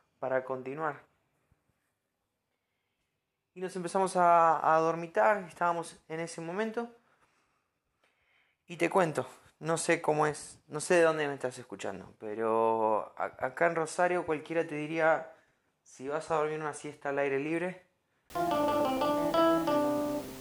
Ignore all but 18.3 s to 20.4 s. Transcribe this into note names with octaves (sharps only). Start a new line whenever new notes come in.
E3 F4
A2 D4
A2 D4
A2 C4
E3 D4
E3
E3 E4
E3
C3 D4
B3
C3